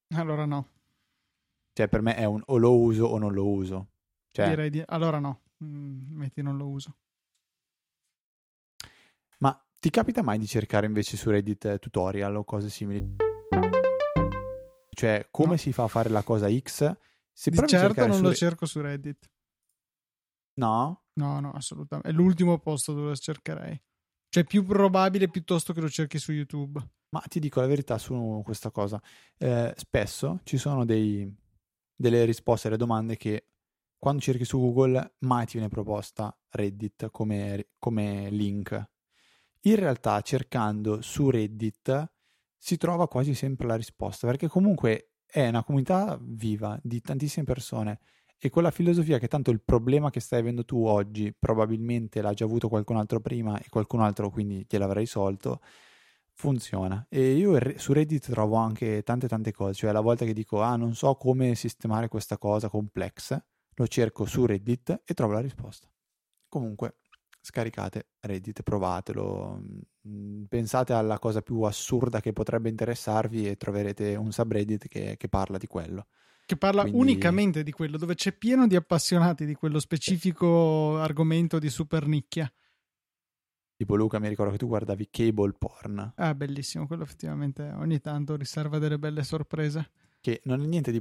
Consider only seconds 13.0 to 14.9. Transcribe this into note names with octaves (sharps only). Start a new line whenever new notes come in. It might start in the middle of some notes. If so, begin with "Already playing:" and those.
Already playing: G1 G2
A4
F#2 F#3 G4
A4
C5
C5
D5
G1 G2 E3 C5
C5